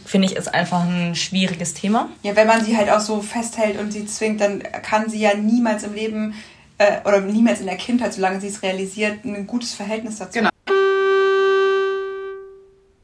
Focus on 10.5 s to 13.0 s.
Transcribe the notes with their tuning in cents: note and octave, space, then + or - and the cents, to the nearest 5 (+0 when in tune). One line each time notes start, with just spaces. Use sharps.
G4 -20